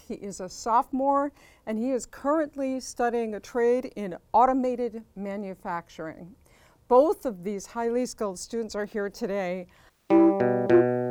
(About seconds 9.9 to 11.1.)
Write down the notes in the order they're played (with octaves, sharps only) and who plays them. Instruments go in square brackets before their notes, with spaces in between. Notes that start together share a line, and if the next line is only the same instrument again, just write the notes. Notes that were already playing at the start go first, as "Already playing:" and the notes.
[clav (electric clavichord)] G3 [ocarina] E4
[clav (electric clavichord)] B2
[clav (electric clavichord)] B2 [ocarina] F4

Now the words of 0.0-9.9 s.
He is a sophomore and he is currently studying a trade in automated manufacturing. Both of these highly skilled students are here today,